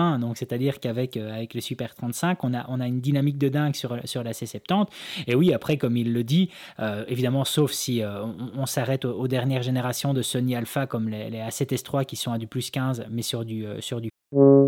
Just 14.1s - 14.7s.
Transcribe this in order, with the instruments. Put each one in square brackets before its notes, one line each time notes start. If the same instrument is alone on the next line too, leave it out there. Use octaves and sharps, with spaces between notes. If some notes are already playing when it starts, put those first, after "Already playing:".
[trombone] C#3